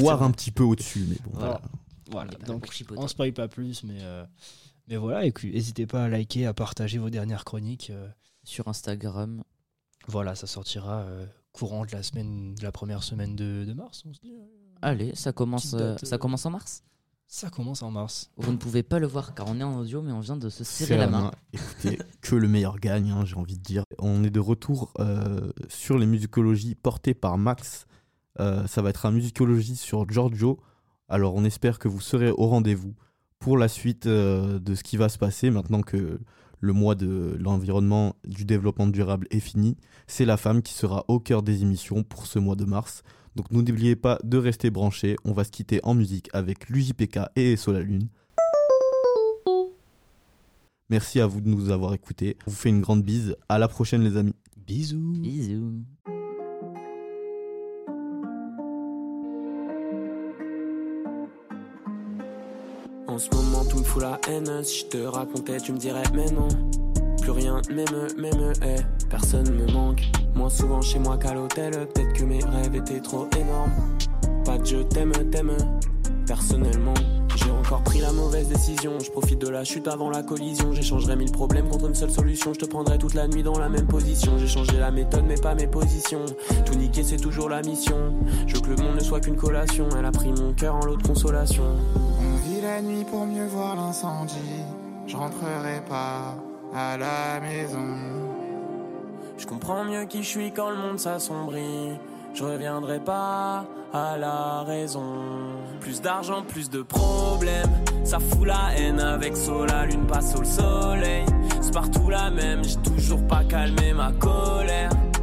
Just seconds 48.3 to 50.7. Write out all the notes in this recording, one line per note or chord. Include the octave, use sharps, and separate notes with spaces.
E5
D5
C5
C5
C5
B4
A4
F#4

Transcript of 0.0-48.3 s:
Voir un petit peu au-dessus, mais bon, Voilà. voilà. Donc on spoil pas plus, mais, euh, mais voilà, et puis n'hésitez pas à liker, à partager vos dernières chroniques. euh, Sur Instagram. voilà, ça sortira euh, courant de la semaine, de la première semaine de, de mars, on se dit. Allez, ça commence, date, euh, ça commence en mars? Ça commence en mars. Vous ne pouvez pas le voir car on est en audio, mais on vient de se serrer la main. Écoutez, que le meilleur gagne, hein, j'ai envie de dire. On est de retour euh, sur les musicologies portées par Max. Euh, ça va être un musicologie sur Giorgio. Alors on espère que vous serez au rendez-vous pour la suite euh, de ce qui va se passer maintenant que le mois de l'environnement du développement durable est fini. C'est la femme qui sera au cœur des émissions pour ce mois de mars. Donc n'oubliez pas de rester branchés. On va se quitter en musique avec l'UJPK et SO la Lune.